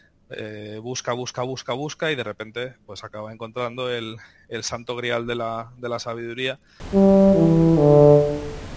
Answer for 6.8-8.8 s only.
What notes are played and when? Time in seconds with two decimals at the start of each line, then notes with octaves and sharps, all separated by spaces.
6.94 G3
7.35 E3
7.78 D3